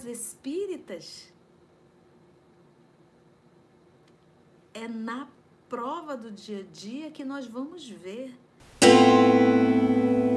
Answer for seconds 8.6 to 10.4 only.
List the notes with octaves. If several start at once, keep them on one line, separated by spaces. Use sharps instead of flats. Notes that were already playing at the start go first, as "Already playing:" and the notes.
A2 B3 C4 E4 F4 B4